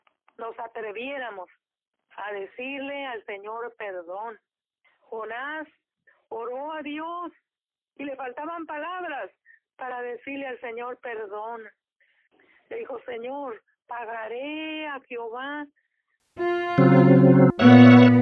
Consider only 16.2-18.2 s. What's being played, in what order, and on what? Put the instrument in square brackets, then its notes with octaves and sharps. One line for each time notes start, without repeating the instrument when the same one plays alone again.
[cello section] F4
[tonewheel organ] C#3 F#3 C4
[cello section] A#2 B3 [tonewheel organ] C#5 E5 F#5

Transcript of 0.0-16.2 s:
nos atreviéramos a decirle al Señor perdón. Jonás oró a Dios y le faltaban palabras para decirle al Señor perdón. Le dijo, Señor, pagaré a Jehová